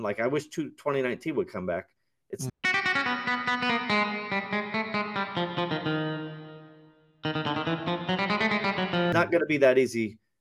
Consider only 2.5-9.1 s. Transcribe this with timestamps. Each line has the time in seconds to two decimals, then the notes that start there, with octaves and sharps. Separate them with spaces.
2.65 F#4
2.74 G4
2.86 F#4
2.95 C#4
3.06 B3
3.27 B3
3.47 B3
3.62 B3
3.70 A#3
3.90 G#3
4.32 G3
4.53 G#3
4.74 A3
4.94 G#3
5.16 G3
5.37 F3
5.58 F3
5.71 D#3
5.86 D#3
7.25 D#3
7.35 D#3
7.46 D3
7.56 D#3
7.67 E3
7.88 F3
8.09 F#3
8.19 G3
8.30 G#3
8.41 A3
8.51 G#3
8.64 G3
8.78 F#3
8.93 F3